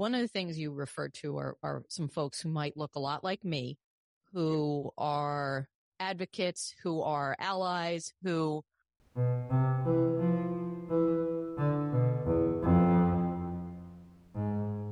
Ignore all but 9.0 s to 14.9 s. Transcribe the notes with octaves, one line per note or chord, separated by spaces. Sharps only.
B2
C3
E3
F3
E3
D3
B2
E2
F2
G#2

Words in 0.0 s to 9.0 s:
one of the things you referred to are, are some folks who might look a lot like me, who are advocates, who are allies, who